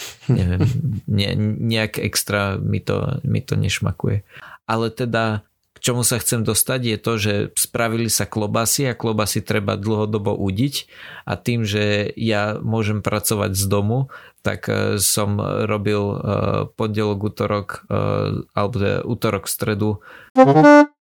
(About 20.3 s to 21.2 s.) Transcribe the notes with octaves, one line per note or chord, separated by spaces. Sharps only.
C4
C#3
D#3
D4